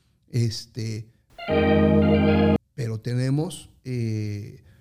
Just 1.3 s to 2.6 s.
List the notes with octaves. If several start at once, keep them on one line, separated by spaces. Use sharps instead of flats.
F5
F2 D#3 G#3 D#5 G5
F5
G5
F5 G#5